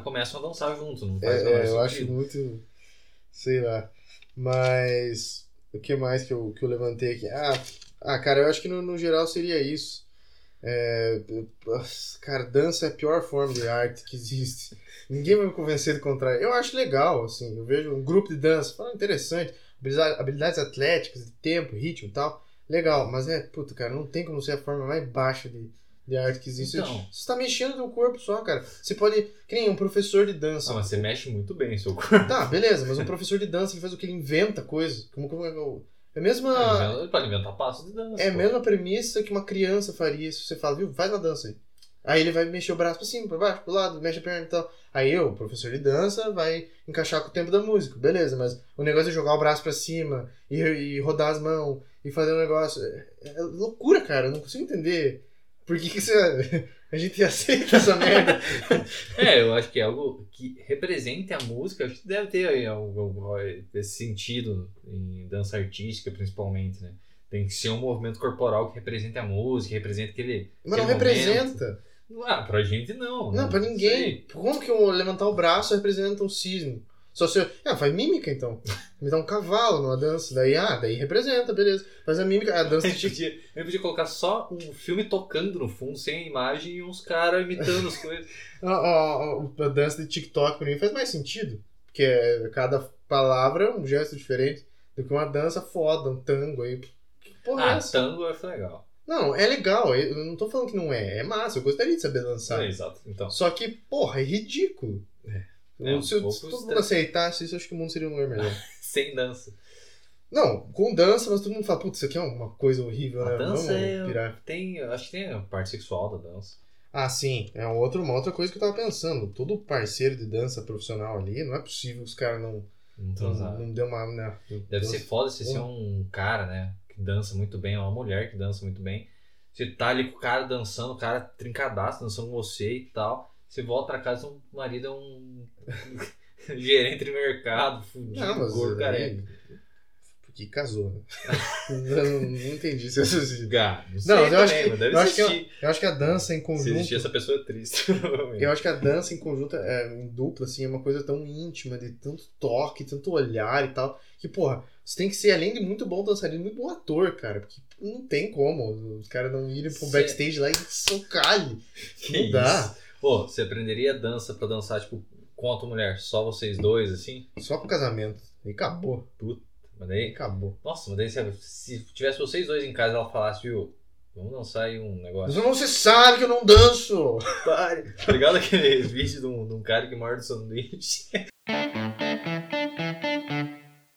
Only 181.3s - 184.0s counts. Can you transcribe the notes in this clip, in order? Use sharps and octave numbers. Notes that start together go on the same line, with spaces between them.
A3 D4
A2
A3 D4
E3
D4
E3
D4
D3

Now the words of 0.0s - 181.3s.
Começam a dançar junto, não faz É, é, eu acho muito. Sei lá. Mas. O que mais que eu, que eu levantei aqui? Ah, ah, cara, eu acho que no, no geral seria isso. É, cara, dança é a pior forma de arte que existe. Ninguém vai me convencer do contrário. Eu acho legal, assim. Eu vejo um grupo de dança, fala interessante. habilidade- Habilidades atléticas, tempo, ritmo e tal. Legal, mas é, puta, cara, não tem como ser a forma mais baixa de, de arte que existe. Então. Você tá mexendo no corpo só, cara. Você pode. Que nem um professor de dança. Ah, mas você mexe muito bem o seu corpo. Tá, beleza, mas um professor de dança ele faz o que? Ele inventa coisa. Como, como é que eu- é a mesma. Ele pode inventar passos de dança. É a pô. mesma premissa que uma criança faria se você fala, viu, faz uma dança aí. Aí ele vai mexer o braço pra cima, pra baixo, pro lado, mexe a perna e tal. Aí eu, professor de dança, vai encaixar com o tempo da música, beleza, mas o negócio é jogar o braço pra cima e, e rodar as mãos e fazer um negócio. É, é loucura, cara, eu não consigo entender. Por que, que você, a gente aceita essa merda? É, eu acho que é algo que represente a música. Acho que deve ter aí algo, algo esse sentido em dança artística, principalmente, né? Tem que ser um movimento corporal que represente a música, que represente aquele. Mas não aquele momento. Ah, pra gente não. né? Não, pra ninguém. Como que eu levantar o braço representa um cisne? Só se eu... Ah, faz mímica então. Me dá um cavalo numa dança. Daí, ah, daí representa, beleza. Faz a mímica, a dança A gente podia, eu podia colocar só um filme tocando no fundo, sem imagem, e uns caras imitando as coisas. a, a, a dança de TikTok pra mim faz mais sentido. Porque é- cada palavra é um gesto diferente do que uma dança foda, um tango aí. Que porra é Ah, essa? tango eu acho legal. Não, é legal. Eu não tô falando que não é. É massa. Eu gostaria de saber dançar. É, exato. Então. Só que, porra, é ridículo. É, um se, pouco se todo mundo aceitasse isso, acho que o mundo seria um lugar melhor. Sem dança. Não, com dança, mas todo mundo fala, putz, isso aqui é uma coisa horrível, A né? dança Vamos é- pirar. Tem. Acho que tem a parte sexual da dança. Ah, sim, é um outro, uma outra coisa que eu tava pensando. Todo parceiro de dança profissional ali, não é possível que os caras não, Não não, não deu uma. Né, Deve ser foda você ser um cara, né? Que dança muito bem, ou uma mulher que dança muito bem. Você tá ali com o cara dançando, o cara trincadaço, dançando com você e tal. Você volta pra casa, o marido é um gerente de mercado, fudido, gordo, careca. Porque casou, né? eu não, não entendi esse raciocínio. Gá, não sei Não, eu acho que, eu acho, que, existir. eu acho que a dança em Se conjunto. existir essa pessoa é triste. Eu acho que a dança em conjunto, é, em dupla, assim, é uma coisa tão íntima, de tanto toque, tanto olhar e tal, que, porra, você tem que ser, além de muito bom dançarino, muito bom ator, cara, porque não tem como os caras não irem pro Cê- backstage lá e socar-lhe. Que Não dá. isso? Pô, você aprenderia dança pra dançar, tipo, com a tua mulher, só vocês dois, assim? Só pro casamento. E acabou. Mas daí, acabou. nossa, mas daí se, se tivesse vocês dois em casa e ela falasse, viu, vamos dançar aí um negócio. Mas você sabe que eu não danço! Pare. Tá ligado aquele vídeo de um, de um cara que morde sanduíche